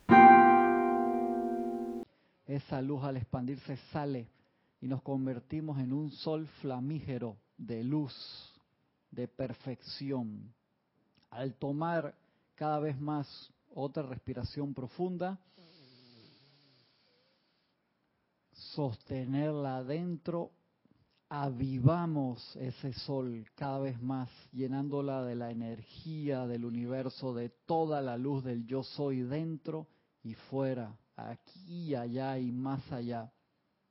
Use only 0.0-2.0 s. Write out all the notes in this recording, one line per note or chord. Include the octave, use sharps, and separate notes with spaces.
A#3 B3 F4 G4 G5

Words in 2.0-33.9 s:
esa luz al expandirse sale y nos convertimos en un sol flamígero de luz, de perfección. Al tomar cada vez más otra respiración profunda, sostenerla adentro, avivamos ese sol cada vez más, llenándola de la energía del universo, de toda la luz del yo soy dentro y fuera, aquí allá y más allá.